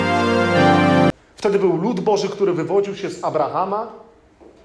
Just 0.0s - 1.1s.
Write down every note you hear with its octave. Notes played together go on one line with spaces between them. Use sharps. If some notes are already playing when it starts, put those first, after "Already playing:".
Already playing: G2 F3 A#3 C5 F5
C5 F5
G2 D3 F3 C4 D5 G5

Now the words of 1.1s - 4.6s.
Wtedy był lud Boży, który wywodził się z Abrahama,